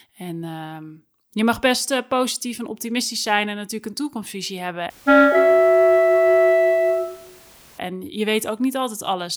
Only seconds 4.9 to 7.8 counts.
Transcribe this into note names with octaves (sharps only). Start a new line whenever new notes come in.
C#4 D5
F#4 E5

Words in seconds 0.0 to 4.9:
En uh, je mag best uh, positief en optimistisch zijn en natuurlijk een toekomstvisie hebben.